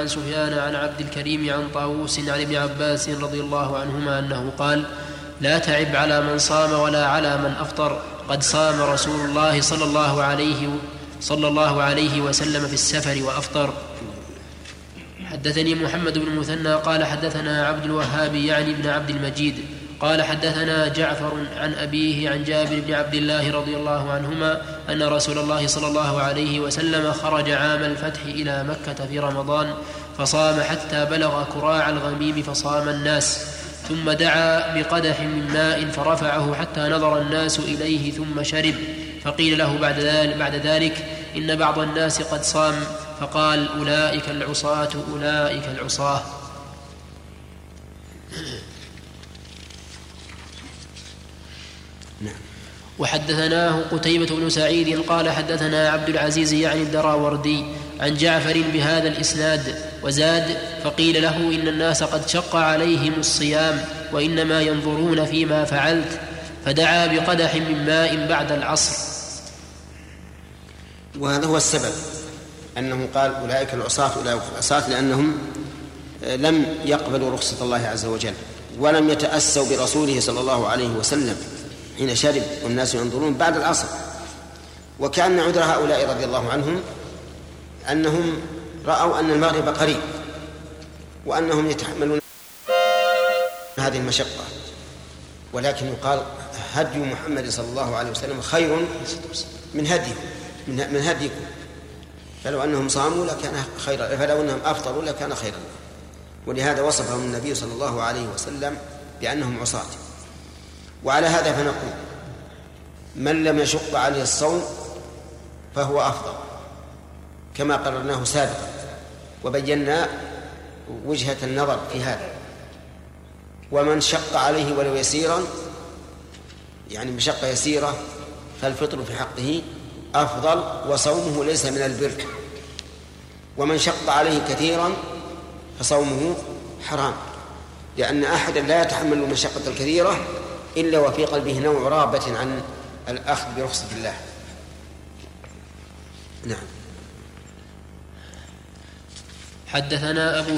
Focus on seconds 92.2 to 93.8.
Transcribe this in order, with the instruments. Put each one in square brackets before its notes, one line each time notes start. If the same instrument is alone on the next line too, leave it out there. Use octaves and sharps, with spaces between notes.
[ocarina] C5 [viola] D#5 F5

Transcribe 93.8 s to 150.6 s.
هذه المشقة. ولكن يقال هدي محمد صلى الله عليه وسلم خير من هدي من هديكم. فلو أنهم صاموا لكان خيرا فلو أنهم أفطروا لكان خيرا ولهذا وصفهم النبي صلى الله عليه وسلم بأنهم عصاة. وعلى هذا فنقول من لم يشق عليه الصوم فهو أفضل كما قررناه سابقا وبينا وجهة النظر في هذا. ومن شق عليه ولو يسيرا يعني مشقة يسيرة فالفطر في حقه أفضل وصومه ليس من البر. ومن شق عليه كثيرا فصومه حرام لأن أحدا لا يتحمل المشقة الكثيرة إلا وفي قلبه نوع رابة عن الأخذ برخصة الله نعم. حدثنا أبو